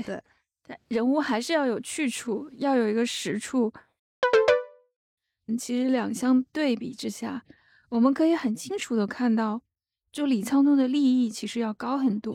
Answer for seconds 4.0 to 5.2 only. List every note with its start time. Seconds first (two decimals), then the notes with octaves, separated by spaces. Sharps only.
4.23 B4
4.33 A4 C5
4.48 B4 D5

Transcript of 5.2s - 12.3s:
嗯其实两相对比之下，我们可以很清楚的看到，就李沧东的利益其实要高很多。